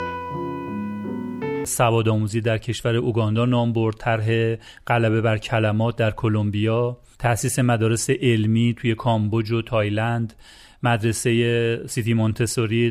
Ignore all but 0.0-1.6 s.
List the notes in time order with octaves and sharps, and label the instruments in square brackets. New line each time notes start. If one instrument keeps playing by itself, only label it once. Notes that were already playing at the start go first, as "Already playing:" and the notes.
Already playing: [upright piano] F2 [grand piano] B4
[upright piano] C#3 F3
G#2
F#3 B3
[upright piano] C#3 [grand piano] A4